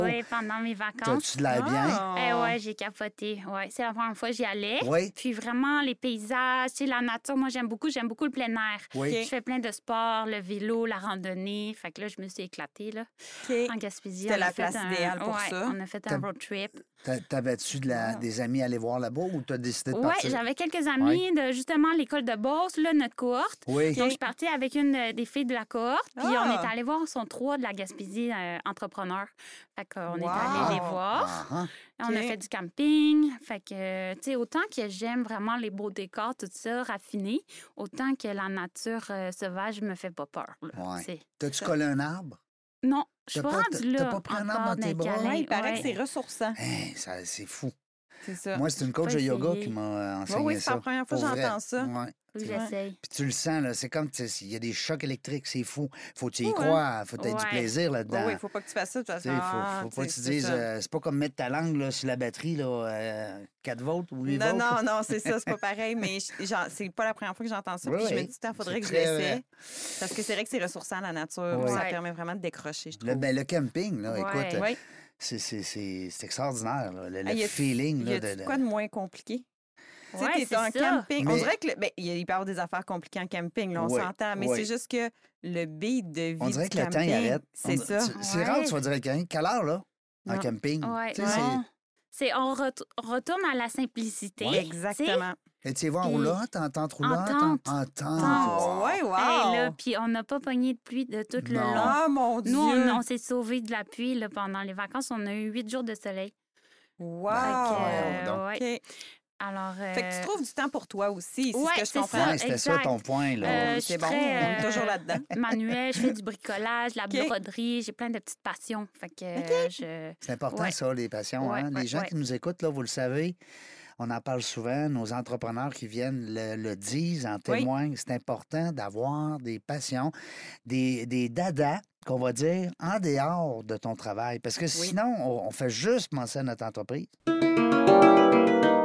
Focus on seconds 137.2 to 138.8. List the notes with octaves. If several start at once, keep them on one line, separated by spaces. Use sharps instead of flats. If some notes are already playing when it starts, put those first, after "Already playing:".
E4
E4
A#3
C#4
G3
E4
B4
A#3
B4
D#4